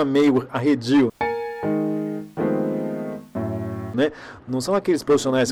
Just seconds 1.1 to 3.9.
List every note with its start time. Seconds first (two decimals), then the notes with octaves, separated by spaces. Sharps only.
1.21 A#4 G#5 A6 C#7
1.63 D#3 G#3 D#4
2.37 D#3 F3 G#3 A3 B3 C4
3.35 F#2 A2